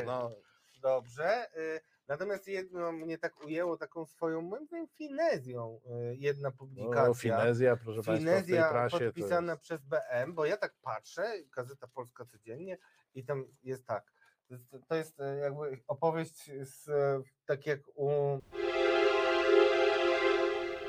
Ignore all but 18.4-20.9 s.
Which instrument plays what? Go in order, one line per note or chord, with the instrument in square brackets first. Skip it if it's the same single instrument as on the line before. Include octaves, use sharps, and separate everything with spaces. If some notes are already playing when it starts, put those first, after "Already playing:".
[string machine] F4 G4 G#4 C5 E5 F5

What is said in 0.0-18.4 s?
no. dobrze. y, Natomiast jedno mnie tak ujęło taką swoją, moim zdaniem, finezją. y, Jedna no, publikacja. Finezja, proszę Państwa, Finezja to podpisana jest- przez BM, bo ja tak patrzę, Gazeta Polska codziennie i tam jest tak. To jest- e, jakby opowieść z, e, tak jak u